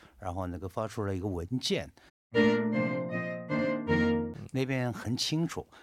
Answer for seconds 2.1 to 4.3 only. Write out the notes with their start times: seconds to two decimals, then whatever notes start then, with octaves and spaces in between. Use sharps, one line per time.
2.35 A#2 A3 D4 A#4
2.73 C3 F3 A#3 D4 C5
3.12 A#2 F3 C4 D#5
3.50 C3 D#3 A#3 D4 C5
3.88 F2 D#3 A#3 A#4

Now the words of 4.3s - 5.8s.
那边很清楚，